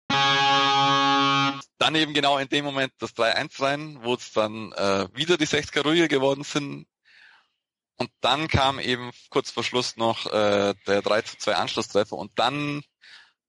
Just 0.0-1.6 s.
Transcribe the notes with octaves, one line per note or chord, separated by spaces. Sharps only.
C#4 G#4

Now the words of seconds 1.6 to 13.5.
dann eben genau in dem Moment das 3-1 rein, wo es dann äh, wieder die 60er ruhige geworden sind. Und dann kam eben kurz vor Schluss noch äh, der 3 2 Anschlusstreffer und dann